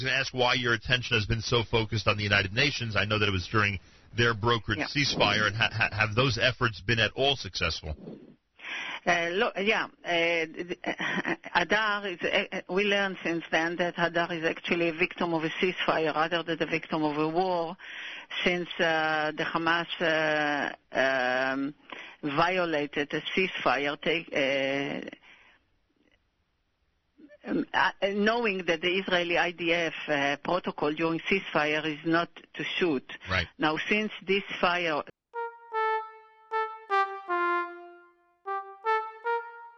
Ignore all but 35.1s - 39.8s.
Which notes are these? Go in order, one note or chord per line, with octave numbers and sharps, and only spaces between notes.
A#4
A4
A4
G4
F4
G4
A4
A#4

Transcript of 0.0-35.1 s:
going to ask why your attention has been so focused on the United Nations. I know that it was during their brokered Yeah. ceasefire, and ha- have those efforts been at all successful? Uh, lo- yeah, uh, uh, we learned since then that Hadar is actually a victim of a ceasefire rather than a victim of a war, since the Hamas um, violated a ceasefire. Take, uh, um, uh, knowing that the Israeli IDF uh, protocol during ceasefire is not to shoot. Right. Now, since this fire,